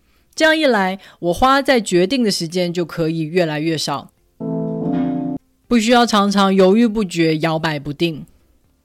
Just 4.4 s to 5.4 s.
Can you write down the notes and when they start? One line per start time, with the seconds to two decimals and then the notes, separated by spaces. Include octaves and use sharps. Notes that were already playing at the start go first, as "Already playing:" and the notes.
Already playing: C3 E3 A3
4.81 F2 D3 F3